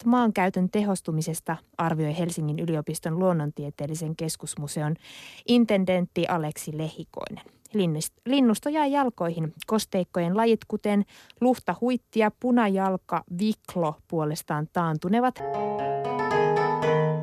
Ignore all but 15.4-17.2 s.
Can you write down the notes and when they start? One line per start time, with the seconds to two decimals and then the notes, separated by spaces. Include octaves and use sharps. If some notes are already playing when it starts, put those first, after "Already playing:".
Already playing: C#3 A4
15.54 G#3
15.79 C#3
16.04 B3
16.19 A4
16.31 D#3 G#4
16.56 B3 A4
16.82 D#3 B4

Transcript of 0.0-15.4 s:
maankäytön tehostumisesta, arvioi Helsingin yliopiston luonnontieteellisen keskusmuseon intendentti Aleksi Lehikoinen. Linnusto jää jalkoihin. Kosteikkojen lajit, kuten luhta, huittia, punajalka, viklo puolestaan taantunevat